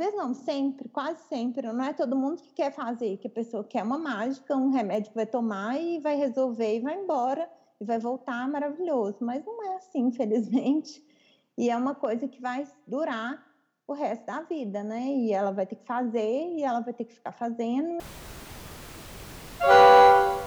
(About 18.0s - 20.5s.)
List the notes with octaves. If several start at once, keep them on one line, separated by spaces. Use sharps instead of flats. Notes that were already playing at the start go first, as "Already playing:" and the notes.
G4 B4 C#5 F5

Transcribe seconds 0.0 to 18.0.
vezes não, sempre, quase sempre. Não é todo mundo que quer fazer, que a pessoa quer uma mágica, um remédio que vai tomar e vai resolver e vai embora e vai voltar maravilhoso. Mas não é assim, infelizmente. E é uma coisa que vai durar o resto da vida, né? E ela vai ter que fazer e ela vai ter que ficar fazendo